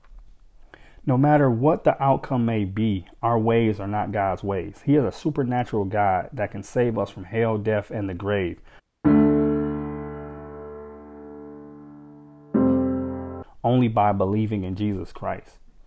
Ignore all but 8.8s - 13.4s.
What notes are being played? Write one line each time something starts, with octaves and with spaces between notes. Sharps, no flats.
D2 D3 A3
F2 C3 G3 C4